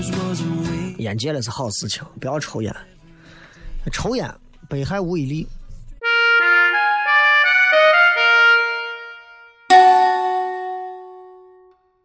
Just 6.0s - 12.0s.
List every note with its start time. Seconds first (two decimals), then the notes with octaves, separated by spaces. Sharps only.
6.04 A#4
6.41 F4
6.74 G#5
7.07 D5
7.44 F#5
7.73 D#5
7.93 F5
8.16 A#4
9.70 F#4 A5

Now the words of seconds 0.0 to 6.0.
烟戒了是好事情，不要抽烟。抽烟百害无一利，